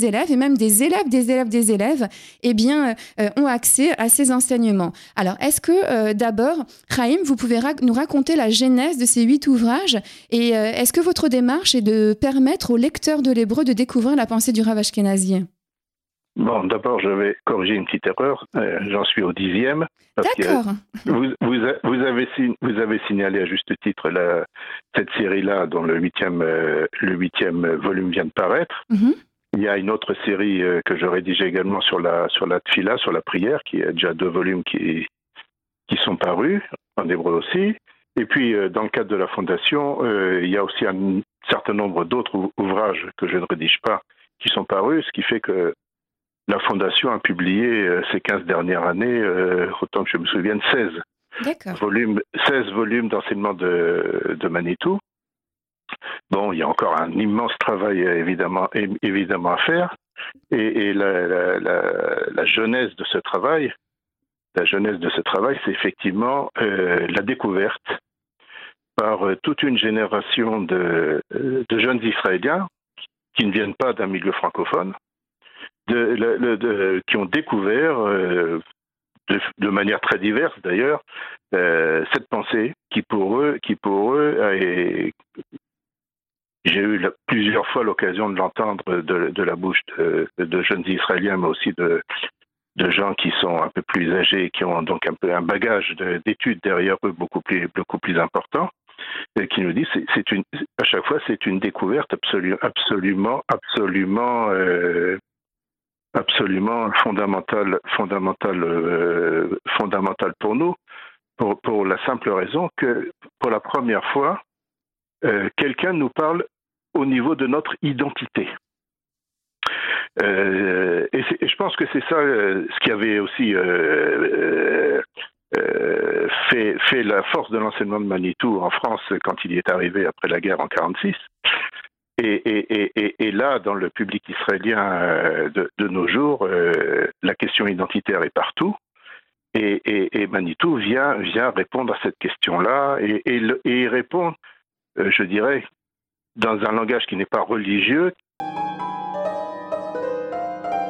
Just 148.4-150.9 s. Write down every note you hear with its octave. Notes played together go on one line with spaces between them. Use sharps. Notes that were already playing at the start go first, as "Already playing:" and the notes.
Already playing: D#3 B3 F4 G5 G#5
G#5
B5
D5
D#5
D#5
B4
C5
F5
F5
G5